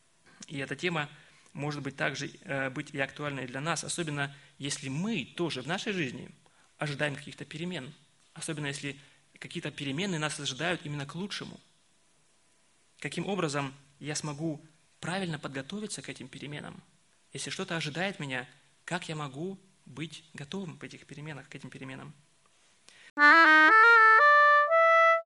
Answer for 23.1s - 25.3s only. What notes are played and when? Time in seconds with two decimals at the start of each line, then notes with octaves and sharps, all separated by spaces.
23.19 D4
23.34 E4
23.45 D#4
23.70 A4
23.83 A#4
23.98 A4
24.19 D5
24.70 E5